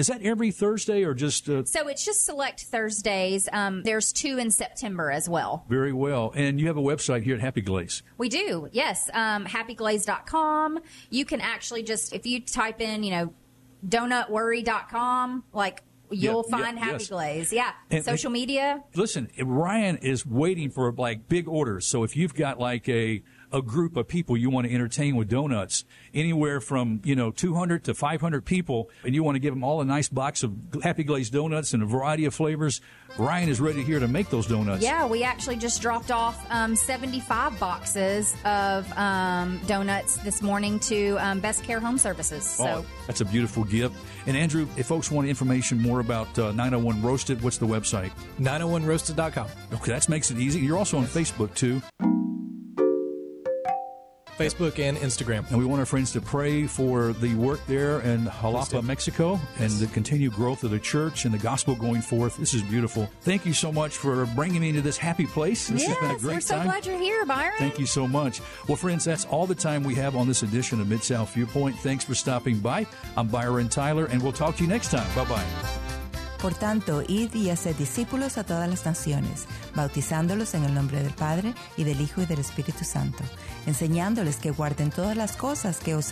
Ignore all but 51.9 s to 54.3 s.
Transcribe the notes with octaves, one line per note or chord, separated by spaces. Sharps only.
F#3 A3 B3 D#4
D4 F#4 A4 C5
C5
F#5 G5